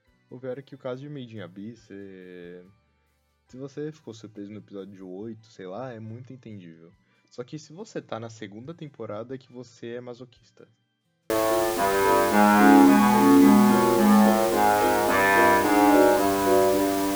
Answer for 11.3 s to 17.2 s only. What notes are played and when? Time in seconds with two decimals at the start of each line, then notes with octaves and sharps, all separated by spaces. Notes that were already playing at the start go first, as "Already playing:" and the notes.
Already playing: A2
11.49 F4 A4
11.76 G2 C4
12.04 F4 A4
12.31 G#2 G#3
12.58 C#4 F4 A4
12.86 B2 G#3
13.14 C#4 F4 A4
13.41 B2 G#3
13.69 C4 F4 A#4 C#5
13.96 A2 G#3
14.25 C4 F4 A#4 C#5
14.52 G#2 C4
14.80 F4 A#4 D#5
15.08 G2 C4
15.35 F4 A#4 D#5
15.63 G#2 D4
15.90 F#4 B4 D5
16.17 G2 D4
16.45 F#4 B4 D5
16.73 G2 D4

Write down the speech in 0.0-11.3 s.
O pior é que o caso de Made in Abyss, você... se você ficou surpreso no episódio 8, sei lá, é muito entendível. Só que se você tá na segunda temporada é que você é masoquista.